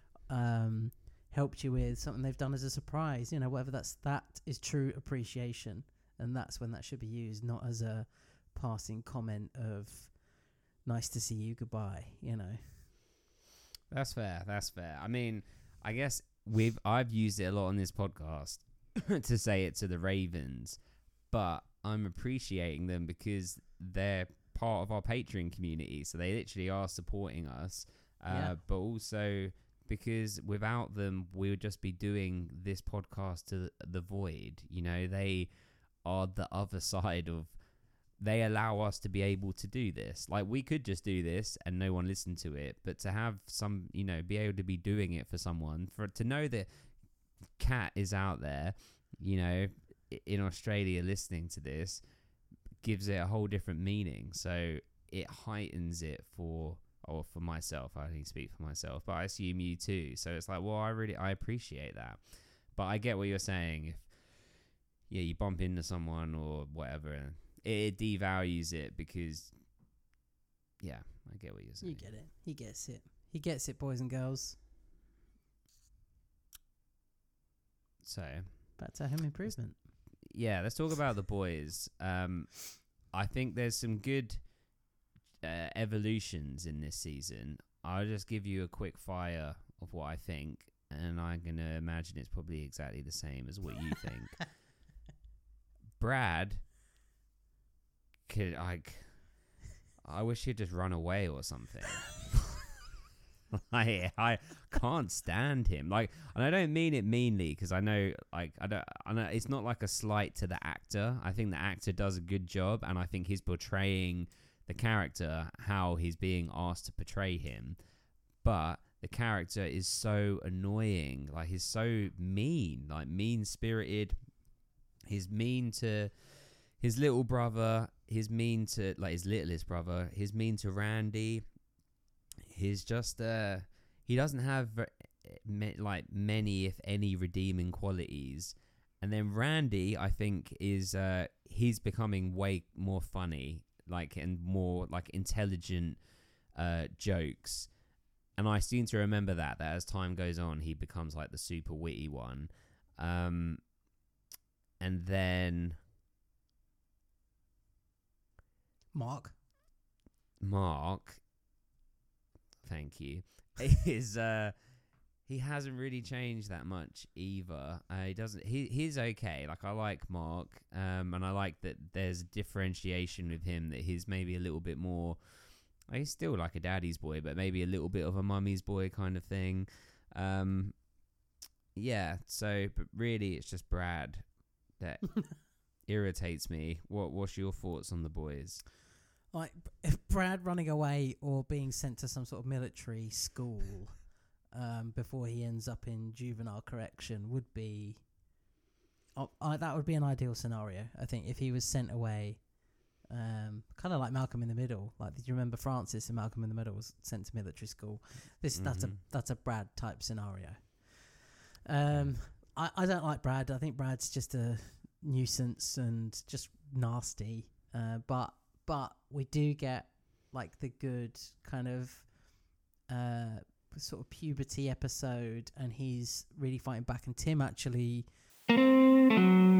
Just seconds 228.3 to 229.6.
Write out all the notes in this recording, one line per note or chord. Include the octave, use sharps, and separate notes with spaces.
A#3
C4
A3
F#3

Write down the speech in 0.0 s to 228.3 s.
um, helped you with, something they've done as a surprise, you know, whatever that's that is true appreciation, and that's when that should be used, not as a passing comment of "nice to see you, goodbye." You know, That's fair. That's fair. I mean, I guess we've I've used it a lot on this podcast to say it to the Ravens, but I'm appreciating them because they're part of our Patreon community, so they literally are supporting us. Uh, Yeah. But also because without them, we would just be doing this podcast to the void. You know, they are the other side of they allow us to be able to do this. Like we could just do this and no one listened to it, but to have some, you know, be able to be doing it for someone, for to know that Cat is out there, you know, in Australia listening to this, gives it a whole different meaning. So it heightens it for or for myself. I only speak for myself, but I assume you too. So it's like, well, I really I appreciate that, but I get what you're saying. If yeah, you bump into someone or whatever, and it devalues it because yeah, I get what you're saying. you get it. He gets it. He gets it, boys and girls. So Back to home improvement. yeah, let's talk about the boys. Um, I think there's some good uh, evolutions in this season. I'll just give you a quick fire of what I think, and I'm gonna imagine it's probably exactly the same as what you think. Brad could like, I wish he'd just run away or something. I I can't stand him. Like, and I don't mean it meanly because I know, like, I don't. I know it's not like a slight to the actor. I think the actor does a good job, and I think he's portraying the character how he's being asked to portray him. But the character is so annoying. Like, he's so mean, like mean spirited. He's mean to his little brother. He's mean to like his littlest brother. He's mean to Randy he's just uh he doesn't have like many if any redeeming qualities and then randy i think is uh he's becoming way more funny like and more like intelligent uh jokes and i seem to remember that that as time goes on he becomes like the super witty one um and then Mark. Mark, thank you, is uh he hasn't really changed that much either. Uh, he doesn't. He he's okay. Like I like Mark, um, and I like that there's differentiation with him. That he's maybe a little bit more. He's still like a daddy's boy, but maybe a little bit of a mummy's boy kind of thing. Um, yeah. So, but really, it's just Brad that irritates me. What What's your thoughts on the boys? Like if Brad running away or being sent to some sort of military school um, before he ends up in juvenile correction would be. Oh, I, that would be an ideal scenario. I think if he was sent away, um, kind of like Malcolm in the Middle. Like, did you remember Francis in Malcolm in the Middle was sent to military school? This that's a Mhm. that's a Brad type scenario. Um, I, I don't like Brad. I think Brad's just a nuisance and just nasty. Uh, but but we do get like the good kind of uh sort of puberty episode, and he's really fighting back. And Tim actually